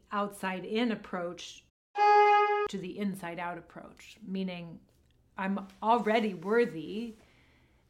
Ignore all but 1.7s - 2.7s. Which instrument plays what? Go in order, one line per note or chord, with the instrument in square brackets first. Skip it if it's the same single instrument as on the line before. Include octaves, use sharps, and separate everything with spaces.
[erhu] G#4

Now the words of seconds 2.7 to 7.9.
to the inside out approach, meaning I'm already worthy